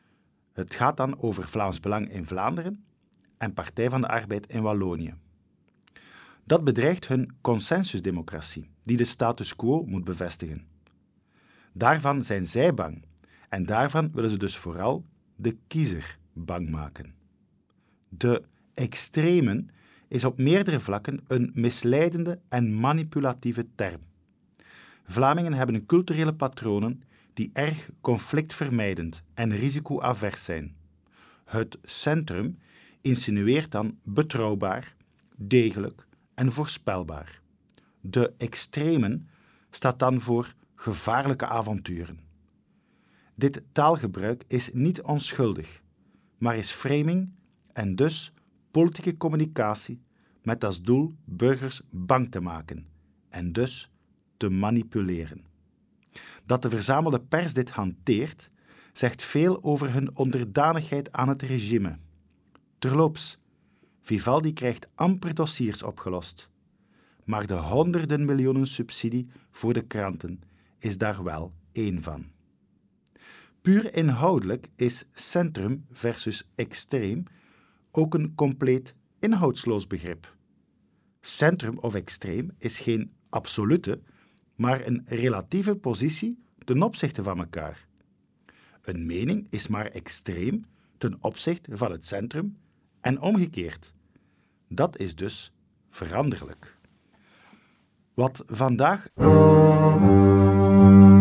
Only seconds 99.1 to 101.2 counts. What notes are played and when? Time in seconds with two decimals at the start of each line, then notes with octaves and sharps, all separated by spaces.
99.20 G2 D#3
99.98 G2 G3
100.77 G2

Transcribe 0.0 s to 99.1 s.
Het gaat dan over Vlaams Belang in Vlaanderen en Partij van de Arbeid in Wallonië. Dat bedreigt hun consensusdemocratie, die de status quo moet bevestigen. Daarvan zijn zij bang en daarvan willen ze dus vooral de kiezer bang maken. De extremen is op meerdere vlakken een misleidende en manipulatieve term. Vlamingen hebben culturele patronen die erg conflictvermijdend en risicoavers zijn. Het centrum insinueert dan betrouwbaar, degelijk en voorspelbaar. De extremen staat dan voor gevaarlijke avonturen. Dit taalgebruik is niet onschuldig, maar is framing en dus politieke communicatie met als doel burgers bang te maken en dus te manipuleren. Dat de verzamelde pers dit hanteert, zegt veel over hun onderdanigheid aan het regime. Terloops, Vivaldi krijgt amper dossiers opgelost. Maar de honderden miljoenen subsidie voor de kranten is daar wel één van. Puur inhoudelijk is centrum versus extreem ook een compleet inhoudsloos begrip. Centrum of extreem is geen absolute, maar een relatieve positie ten opzichte van elkaar. Een mening is maar extreem ten opzichte van het centrum en omgekeerd. Dat is dus veranderlijk. Wat vandaag